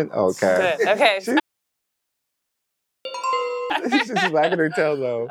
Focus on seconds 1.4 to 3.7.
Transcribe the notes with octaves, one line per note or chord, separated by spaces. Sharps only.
C5
B5
C6
B4